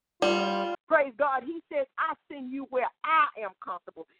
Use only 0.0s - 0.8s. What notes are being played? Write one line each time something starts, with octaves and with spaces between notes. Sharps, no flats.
G3 F4